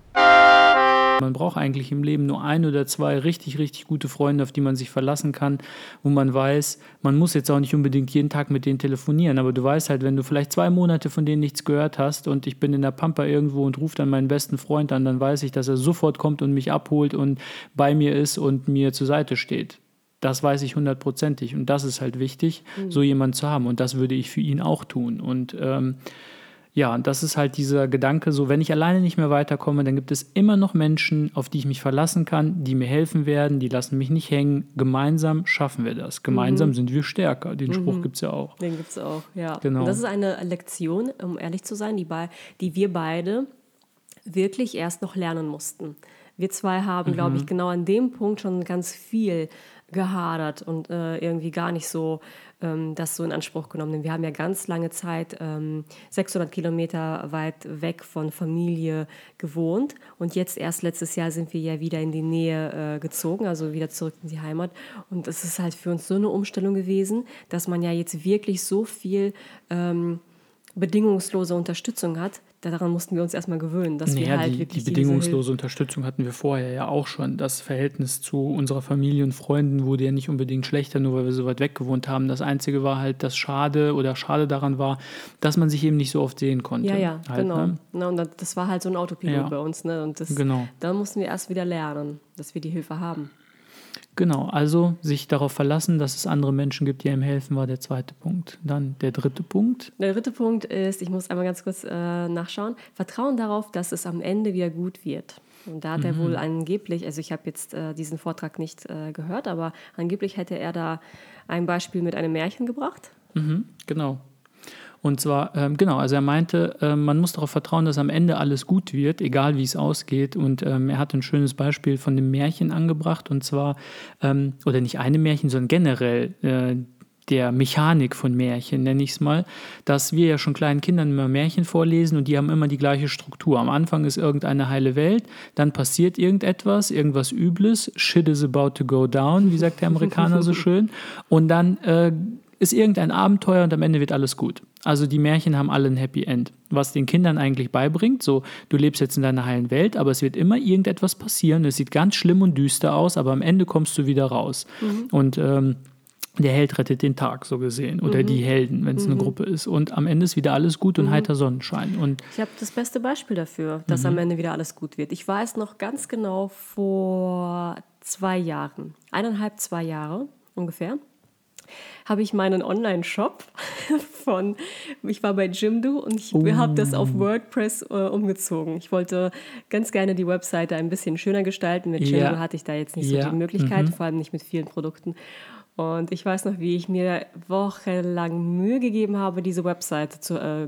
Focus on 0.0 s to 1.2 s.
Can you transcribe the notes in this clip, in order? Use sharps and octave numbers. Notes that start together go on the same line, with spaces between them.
C4 D#4 G4 F5
C4 G4